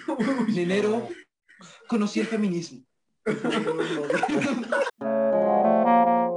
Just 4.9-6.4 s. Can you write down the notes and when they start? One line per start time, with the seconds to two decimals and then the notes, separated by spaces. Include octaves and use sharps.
5.01 C#3 A3
5.32 F3 G#3
5.41 F#3
5.48 G3
5.64 F3 A3
5.85 A#3
6.06 A#3